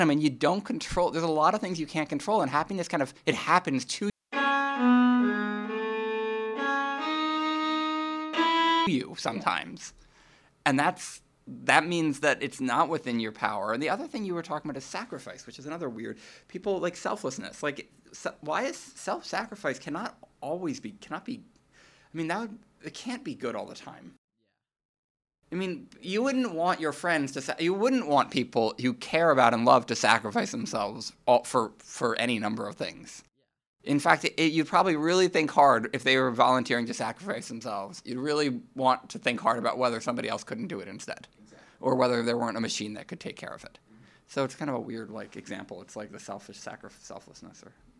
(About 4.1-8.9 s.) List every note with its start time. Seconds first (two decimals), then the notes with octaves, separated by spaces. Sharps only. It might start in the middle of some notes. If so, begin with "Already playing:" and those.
4.32 C#4
4.77 B3
5.21 G#3
5.66 A3
6.55 C#4
7.00 D#4
8.32 E4